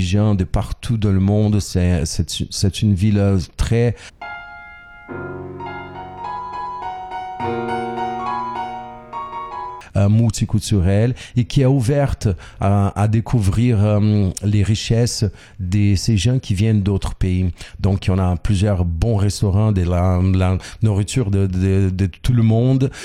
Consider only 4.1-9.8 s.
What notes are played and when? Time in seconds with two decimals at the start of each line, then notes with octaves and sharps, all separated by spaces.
4.21 F5 G#5
5.08 F#2 C#3 F#3 B3 F4
5.60 A#5
5.66 F5 G#5
5.95 F#5 A#5
6.17 A#5
6.24 G#5 B5
6.53 G#5 B5
6.82 F#5 A#5
7.11 F#5 A#5
7.40 B2 A#3 F4 F#5 A#5
7.68 F#5 A#5
7.97 F#5 A#5
8.19 C#6
8.26 G#5 B5
8.55 F#5 A#5
9.13 A#5 C#6
9.32 A#5 C#6
9.51 G#5 B5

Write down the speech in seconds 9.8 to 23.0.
euh, multiculturelle et qui est ouverte à, à découvrir euh, les richesses de ces gens qui viennent d'autres pays. Donc, on a plusieurs bons restaurants, de la, la nourriture de, de, de tout le monde